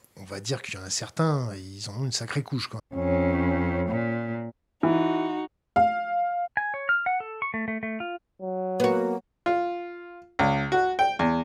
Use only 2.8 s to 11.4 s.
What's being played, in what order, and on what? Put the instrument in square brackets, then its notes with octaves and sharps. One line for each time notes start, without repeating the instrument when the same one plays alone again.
[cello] F2 [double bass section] C#4
[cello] A#2
[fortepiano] E3 [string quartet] D#4 F#4
[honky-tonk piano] F5
[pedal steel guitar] G#5
C#5
F6
F#5
A4
C#6
A3
A3
A3
F4
[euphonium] F#3
[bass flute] A#3 [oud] B3 F#4
[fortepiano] F4
C#2
F#4
G5
E2